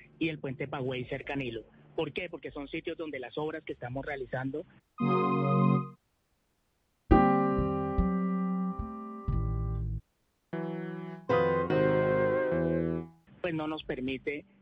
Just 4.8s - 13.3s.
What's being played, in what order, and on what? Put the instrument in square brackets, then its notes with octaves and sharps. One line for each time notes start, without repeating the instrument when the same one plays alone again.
[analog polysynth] C#3 F#3 A#3 C6 D#6
[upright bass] D3 A#3 [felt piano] G3 C4 G4
[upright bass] F2 D#3
F#3
A3
A1 D#3
[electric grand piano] E3 F#3
[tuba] F2 [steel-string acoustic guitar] D#3 B4 C5 [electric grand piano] F#4 F5 D#6 [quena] C6
[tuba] G#1 [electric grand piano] C3 D#3 [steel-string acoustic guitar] F#4 [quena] C5
[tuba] E2 [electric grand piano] E3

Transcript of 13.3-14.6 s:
pues no nos permite